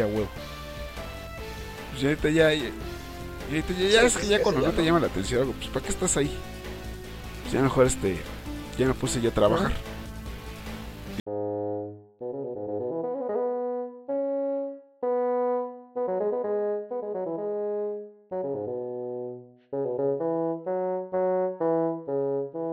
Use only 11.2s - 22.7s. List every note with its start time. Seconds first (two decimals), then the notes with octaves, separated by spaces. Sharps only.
11.27 G#2
12.21 B2
12.33 C#3
12.44 B2
12.56 G#2
12.68 G#2
12.80 B2
12.91 E3
13.03 B3
13.15 C#4
13.21 B3
13.29 G#3
13.36 B3
14.09 C#4
15.03 B3
15.96 B3
16.08 F#3
16.20 G#3
16.32 B3
16.44 G#3
16.91 B3
17.03 G#3
17.14 F#3
17.26 E3
17.38 G#3
18.32 F#3
18.44 C#3
18.55 G#2
18.67 B2
19.73 C#3
19.86 B2
19.98 C#3
20.20 E3
20.67 F#3
21.13 F#3
21.61 E3
22.08 C#3
22.55 E3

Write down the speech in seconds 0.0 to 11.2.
a huevo. Pues ya ahorita ya. Ya, ya, es que ya cuando no te llama la atención algo, pues ¿para qué estás ahí? Ya mejor este. Ya me puse ya a trabajar. Y